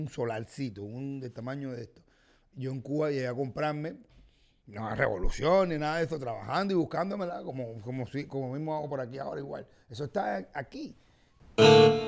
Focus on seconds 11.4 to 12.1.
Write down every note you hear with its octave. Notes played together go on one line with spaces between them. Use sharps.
A2 D3 A#3